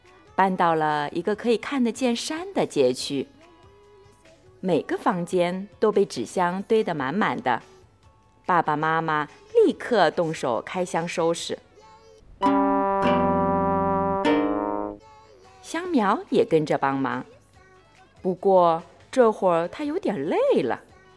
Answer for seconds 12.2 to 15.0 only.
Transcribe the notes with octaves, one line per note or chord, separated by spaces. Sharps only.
G3 C#4 B5
F2 B3 D5
G#2 D4 A#4